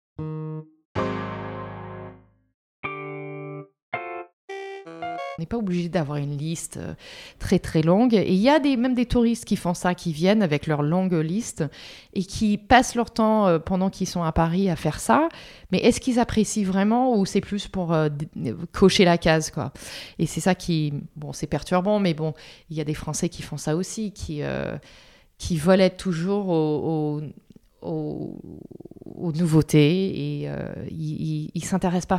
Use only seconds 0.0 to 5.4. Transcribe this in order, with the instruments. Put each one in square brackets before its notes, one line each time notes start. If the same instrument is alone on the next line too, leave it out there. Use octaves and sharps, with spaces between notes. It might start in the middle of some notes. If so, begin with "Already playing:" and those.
[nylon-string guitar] D#3
[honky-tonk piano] G#1 F#3 G#3 C4 C5 D6
[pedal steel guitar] D3 G4 D6
F4 F#4 A4 C5 F5
[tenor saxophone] G4
E3
[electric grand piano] F5
[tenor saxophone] C#5